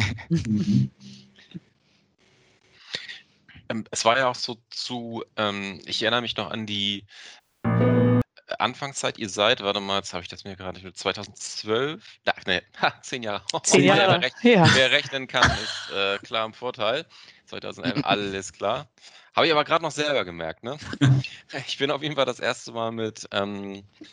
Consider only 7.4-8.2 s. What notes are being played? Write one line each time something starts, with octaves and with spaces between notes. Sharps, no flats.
A#1
B3
A#2